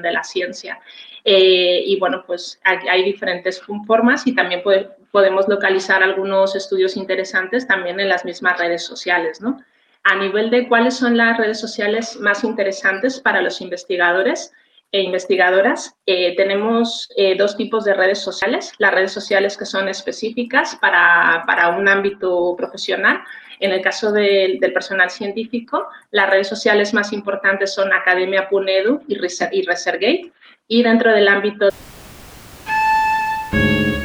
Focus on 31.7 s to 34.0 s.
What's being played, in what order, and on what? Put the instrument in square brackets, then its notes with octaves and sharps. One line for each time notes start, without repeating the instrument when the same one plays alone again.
[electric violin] A5
[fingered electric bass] D2 G#2 [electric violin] C#5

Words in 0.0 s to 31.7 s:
de la ciencia. Eh, y bueno, pues hay, diferentes formas y también podemos localizar algunos estudios interesantes también en las mismas redes sociales, ¿no? A nivel de cuáles son las redes sociales más interesantes para los investigadores, e investigadoras. Eh, tenemos eh, dos tipos de redes sociales, las redes sociales que son específicas para, para un ámbito profesional. En el caso del personal científico, las redes sociales más importantes son Academia Punedu y, y ResearchGate. Y dentro del ámbito